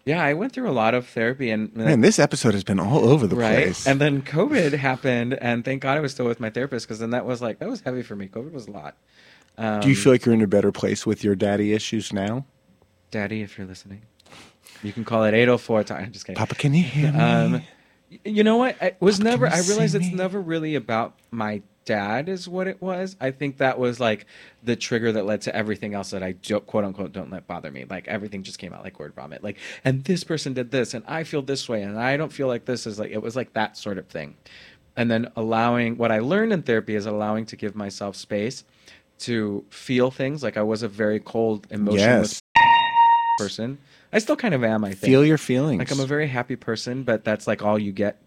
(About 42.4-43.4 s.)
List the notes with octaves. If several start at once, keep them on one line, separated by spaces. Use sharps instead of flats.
A#5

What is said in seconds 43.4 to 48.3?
person. I still kind of am. I think Feel your feelings. like I'm a very happy person, but that's like all you get.